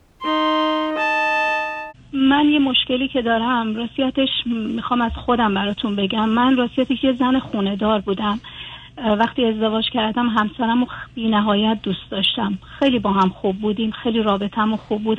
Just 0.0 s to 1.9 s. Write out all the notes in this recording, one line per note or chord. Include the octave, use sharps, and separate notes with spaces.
D#4 C6
D#5 A5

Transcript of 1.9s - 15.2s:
من یه مشکلی که دارم راستیتش می‌خوام از خودم براتون بگم. من راستیتش یه زن خونه دار بودم. وقتی ازدواج کردم همسرم رو بی نهایت دوست داشتم. خیلی با هم خوب بودیم خیلی رابطم خوب بود.